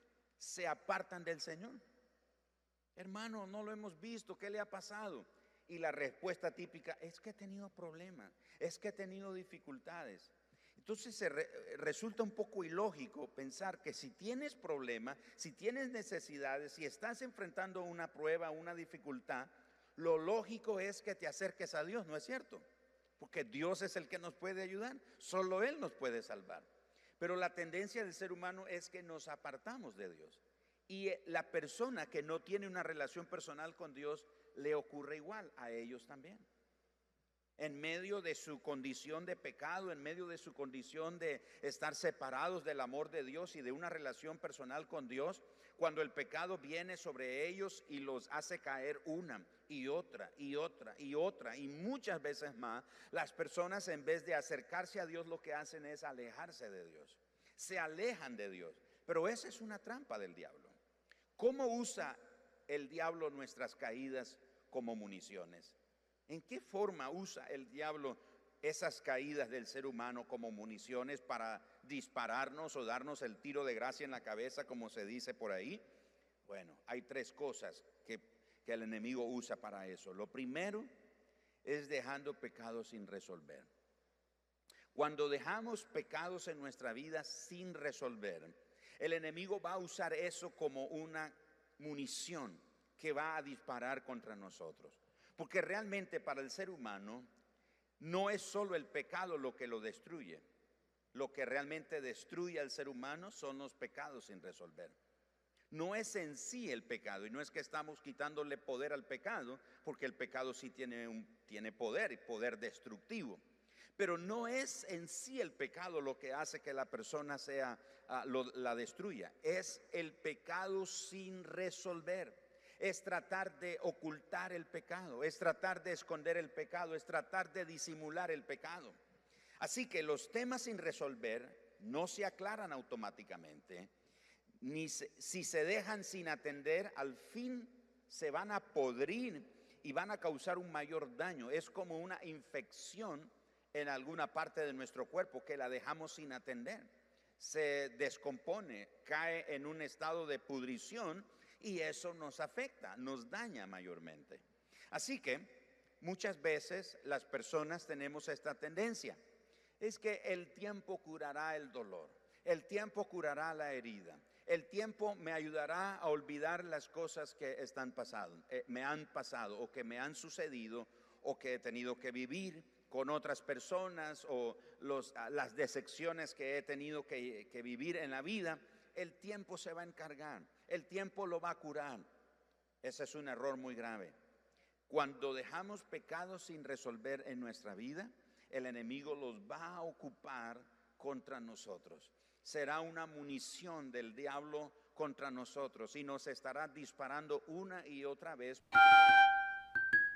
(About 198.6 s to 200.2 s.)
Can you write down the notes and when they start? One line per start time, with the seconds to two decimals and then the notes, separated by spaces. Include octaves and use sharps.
198.75 G5 F6
198.91 F6
199.09 G6
199.75 G6
199.93 G#6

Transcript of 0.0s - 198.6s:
se apartan del Señor. Hermano, no lo hemos visto, ¿qué le ha pasado? Y la respuesta típica es que he tenido problemas, es que he tenido dificultades. Entonces resulta un poco ilógico pensar que si tienes problemas, si tienes necesidades, si estás enfrentando una prueba, una dificultad, lo lógico es que te acerques a Dios, ¿no es cierto? Porque Dios es el que nos puede ayudar, solo Él nos puede salvar. Pero la tendencia del ser humano es que nos apartamos de Dios. Y eh, la persona que no tiene una relación personal con Dios le ocurre igual a ellos también en medio de su condición de pecado, en medio de su condición de estar separados del amor de Dios y de una relación personal con Dios, cuando el pecado viene sobre ellos y los hace caer una y otra y otra y otra y muchas veces más, las personas en vez de acercarse a Dios lo que hacen es alejarse de Dios, se alejan de Dios. Pero esa es una trampa del diablo. ¿Cómo usa el diablo nuestras caídas como municiones? ¿En qué forma usa el diablo esas caídas del ser humano como municiones para dispararnos o darnos el tiro de gracia en la cabeza, como se dice por ahí? Bueno, hay tres cosas que, el enemigo usa para eso. Lo primero es dejando pecados sin resolver. Cuando dejamos pecados en nuestra vida sin resolver, el enemigo va a usar eso como una munición que va a disparar contra nosotros. Porque realmente para el ser humano no es solo el pecado lo que lo destruye. Lo que realmente destruye al ser humano son los pecados sin resolver. No es en sí el pecado y no es que estamos quitándole poder al pecado, porque el pecado sí tiene, un, tiene poder y poder destructivo. Pero no es en sí el pecado lo que hace que la persona sea ah, la destruya, es el pecado sin resolver es tratar de ocultar el pecado, es tratar de esconder el pecado, es tratar de disimular el pecado. Así que los temas sin resolver no se aclaran automáticamente, ni si se dejan sin atender, al fin se van a podrir y van a causar un mayor daño. Es como una infección en alguna parte de nuestro cuerpo que la dejamos sin atender. Se descompone, cae en un estado de pudrición y eso nos afecta, nos daña mayormente. Así que muchas veces las personas tenemos esta tendencia. Es que el tiempo curará el dolor, el tiempo curará la herida, el tiempo me ayudará a olvidar las cosas que están pasando, eh, me han pasado o que me han sucedido o que he tenido que vivir con otras personas o las decepciones que he tenido que vivir en la vida. El tiempo se va a encargar el tiempo lo va a curar. Ese es un error muy grave. Cuando dejamos pecados sin resolver en nuestra vida, el enemigo los va a ocupar contra nosotros. Será una munición del diablo contra nosotros y nos estará disparando una y otra vez